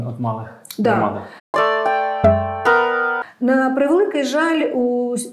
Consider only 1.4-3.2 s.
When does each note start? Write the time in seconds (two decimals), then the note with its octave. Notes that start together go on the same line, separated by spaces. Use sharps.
1.54 A3 D5 C6
1.86 G5
2.24 F#2 G#3 E5
2.65 B3 A#4